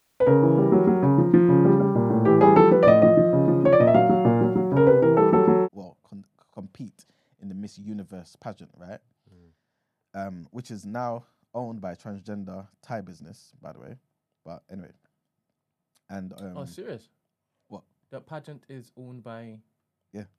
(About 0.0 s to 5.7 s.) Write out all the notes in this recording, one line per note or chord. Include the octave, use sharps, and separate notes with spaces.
B4
C#3 A#4
E3
G3
F#3
F#3
C#3
F3
F3
C#3
G3
G3
A#2
A2
E3 G4
G3 G#4
F3 A4
F3 B4
D5
A2 D#5
F3 D#5
F3
C#3
F3
F3 C#5
D5
A#2 D#5
E5
F#3 F5
F#3
A#2
F#3
F#3
C#3 A#4
C3 B4
E3 A#4
G3 A4
F#3 A4
F#3